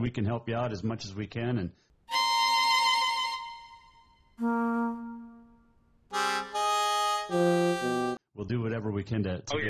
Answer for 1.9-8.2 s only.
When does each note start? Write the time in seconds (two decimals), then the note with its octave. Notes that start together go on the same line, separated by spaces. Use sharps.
2.10 A#5 C6
4.39 A#3
6.13 G3 C4 G#4
6.54 G#4 D#5
7.31 F3 G4
7.81 B2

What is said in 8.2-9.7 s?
we'll do whatever we can to, to oh, yeah.